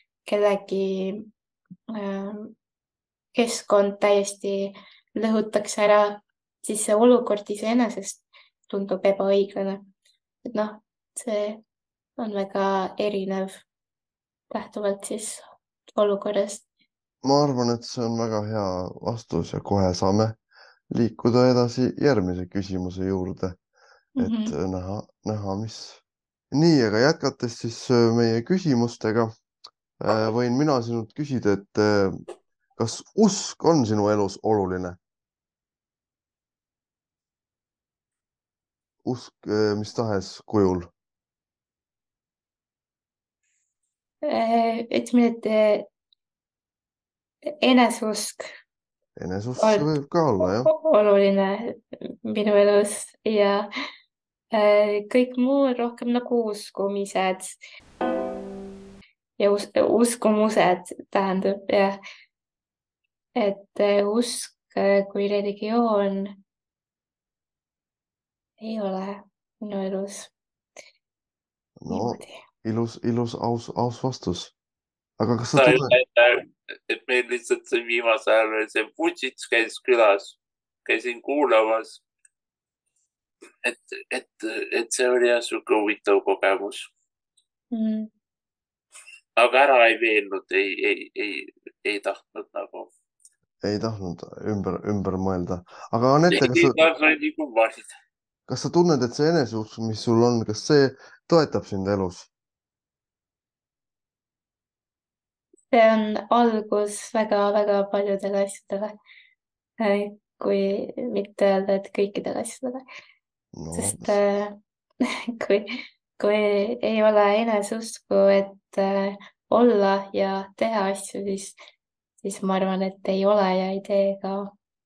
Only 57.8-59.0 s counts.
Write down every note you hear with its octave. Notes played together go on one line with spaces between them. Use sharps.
G3 B3 E4 C5